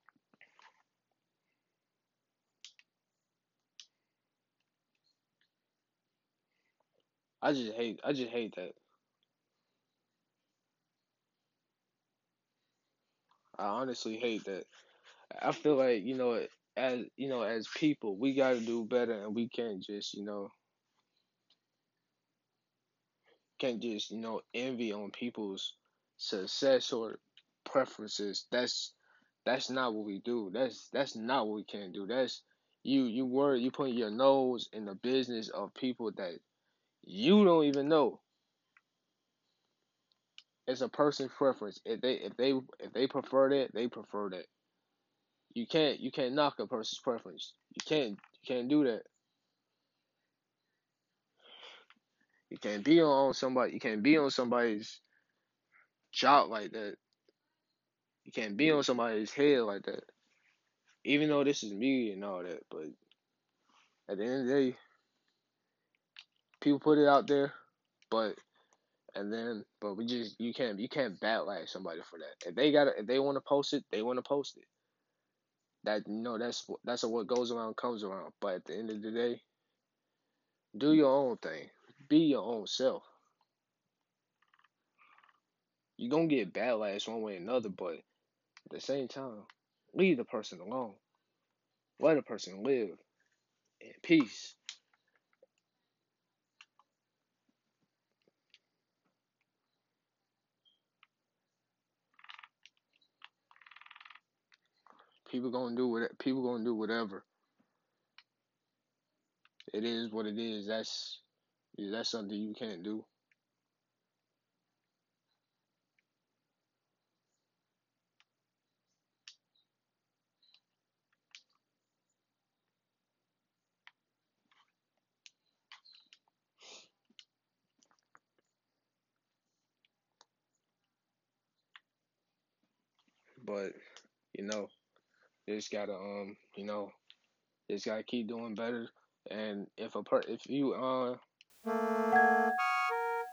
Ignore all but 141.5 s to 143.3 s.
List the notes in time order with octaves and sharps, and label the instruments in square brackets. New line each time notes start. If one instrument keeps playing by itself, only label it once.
[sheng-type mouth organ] A3 A#3
[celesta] F#5 G#6
[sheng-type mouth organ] C#6 D#6 F6
A#4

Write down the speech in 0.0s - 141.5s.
I just hate I just hate that. I honestly hate that. I feel like, you know, as you know, as people, we gotta do better and we can't just, you know, can't just, you know, envy on people's success or preferences. That's that's not what we do. That's that's not what we can do. That's you you worry you putting your nose in the business of people that you don't even know. It's a person's preference. If they if they if they prefer that, they prefer that. You can't you can't knock a person's preference. You can't you can't do that. You can't be on somebody. You can't be on somebody's job like that. You can't be on somebody's head like that. Even though this is me and all that, but at the end of the day, people put it out there, but and then but we just you can't you can't backlash somebody for that. If they got if they want to post it, they want to post it. That you know that's that's what goes around comes around. But at the end of the day, do your own thing. Be your own self. You're gonna get backlash one way or another, but At the same time, leave the person alone. Let a person live in peace. People gonna do what people gonna do whatever. It is what it is. That's that's something you can't do. But you know, just gotta um, you know, just gotta keep doing better. And if a per if you uh